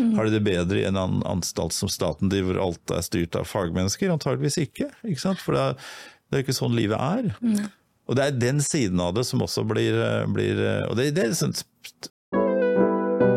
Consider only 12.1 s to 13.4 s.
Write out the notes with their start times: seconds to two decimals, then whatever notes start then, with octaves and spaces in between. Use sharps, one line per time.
12.32 G3 B3 E4 A4 C#5
12.47 C5
12.62 B4
12.76 G3 B3 E4 A4
13.20 B2 G3 B4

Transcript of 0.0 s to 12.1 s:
Har de det bedre i en anstalt som staten driver, alt er styrt av fagmennesker? Antageligvis ikke. ikke sant? For det er, det er ikke sånn livet er. Og det er den siden av det som også blir, eh, blir eh, Og det, det er sånn